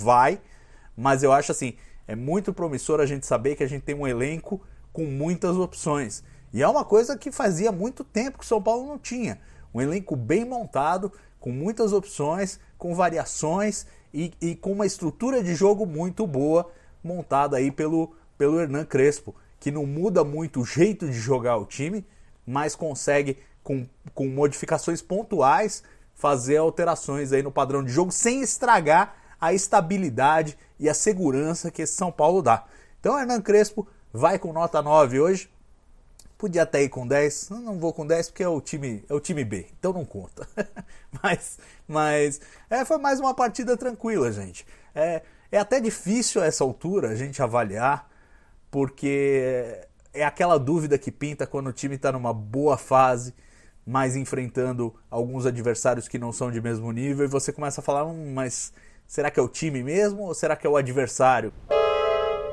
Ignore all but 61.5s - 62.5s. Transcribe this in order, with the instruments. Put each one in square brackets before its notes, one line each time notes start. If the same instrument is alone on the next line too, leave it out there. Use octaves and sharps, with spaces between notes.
[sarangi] G#4 [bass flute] A4 [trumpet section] C5 E5 [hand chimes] D5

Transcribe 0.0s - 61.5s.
vai. Mas eu acho assim, é muito promissor a gente saber que a gente tem um elenco com muitas opções. E é uma coisa que fazia muito tempo que o São Paulo não tinha. Um elenco bem montado, com muitas opções, com variações e, e com uma estrutura de jogo muito boa montada aí pelo, pelo Hernan Crespo, que não muda muito o jeito de jogar o time, mas consegue, com, com modificações pontuais, fazer alterações aí no padrão de jogo sem estragar a estabilidade e a segurança que esse São Paulo dá. Então, Hernan Crespo vai com nota 9 hoje. Podia até ir com 10, não vou com 10 porque é o time, é o time B, então não conta. mas mas é, foi mais uma partida tranquila, gente. É, é até difícil a essa altura a gente avaliar, porque é aquela dúvida que pinta quando o time está numa boa fase, mas enfrentando alguns adversários que não são de mesmo nível, e você começa a falar, hum, mas será que é o time mesmo ou será que é o adversário